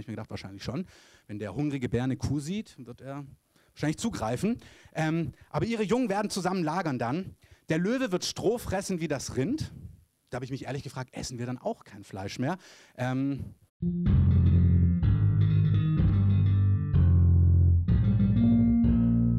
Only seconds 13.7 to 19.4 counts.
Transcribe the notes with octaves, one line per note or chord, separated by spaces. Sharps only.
F3
G1 F2 C3 G3
G3
D#3
F3
G#1 G2 D3
D3
D#3
D3
D#3
G1 G2 D3 F3
F3
G3
D#3
D3
F1 F2 D3
A#1 G#2 F3
G3
G3
A#3
A#1 A#2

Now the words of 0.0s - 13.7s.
ich mir gedacht, wahrscheinlich schon. Wenn der hungrige Bär eine Kuh sieht, wird er wahrscheinlich zugreifen. Ähm, aber ihre Jungen werden zusammen lagern dann. Der Löwe wird Stroh fressen wie das Rind. Da habe ich mich ehrlich gefragt, essen wir dann auch kein Fleisch mehr? Ähm,